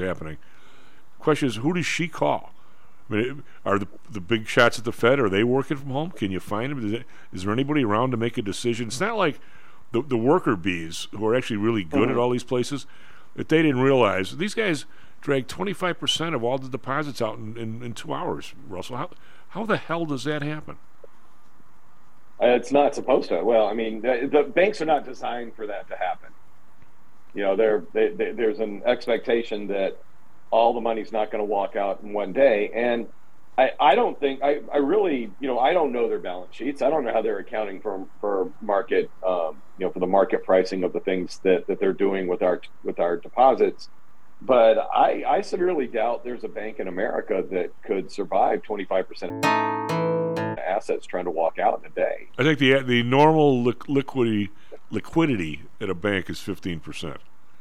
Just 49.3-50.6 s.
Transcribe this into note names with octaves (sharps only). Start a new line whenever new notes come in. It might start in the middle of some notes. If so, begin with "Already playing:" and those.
Already playing: A2 C#4
A3 D#4
E3
A2